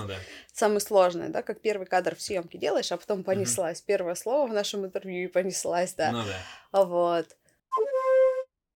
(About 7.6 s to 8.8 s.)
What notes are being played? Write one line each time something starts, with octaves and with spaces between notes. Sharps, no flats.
C6
A4
C#5
C5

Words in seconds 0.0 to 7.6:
Ну, да. Самый сложный, да, как первый кадр в съемке делаешь, а потом понеслась. Угу. Первое слово в нашем интервью и понеслась, да. Ну да. Вот.